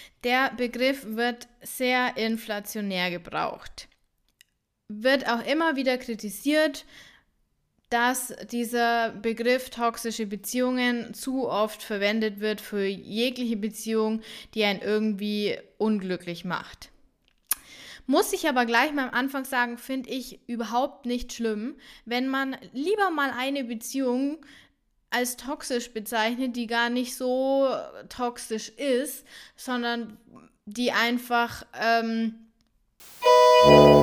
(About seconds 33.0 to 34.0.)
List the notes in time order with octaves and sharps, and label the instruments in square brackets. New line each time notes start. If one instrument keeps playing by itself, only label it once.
[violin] B4 [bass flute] D#5
[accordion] D2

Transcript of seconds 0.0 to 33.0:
Der Begriff wird sehr inflationär gebraucht. Wird auch immer wieder kritisiert, dass dieser Begriff toxische Beziehungen zu oft verwendet wird für jegliche Beziehung, die einen irgendwie unglücklich macht. Muss ich aber gleich mal am Anfang sagen, finde ich überhaupt nicht schlimm, wenn man lieber mal eine Beziehung als toxisch bezeichnet, die gar nicht so toxisch ist, sondern die einfach ähm,